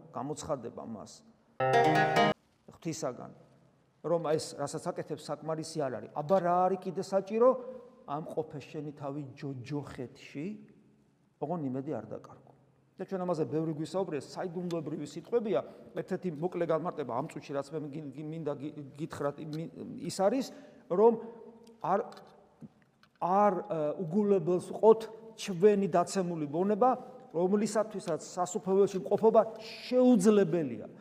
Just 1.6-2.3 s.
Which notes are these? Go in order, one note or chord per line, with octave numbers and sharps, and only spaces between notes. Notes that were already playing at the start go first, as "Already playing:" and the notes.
Already playing: C3
A#3
D#3
G#3
G#3 A#3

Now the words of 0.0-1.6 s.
გამოცხადება მას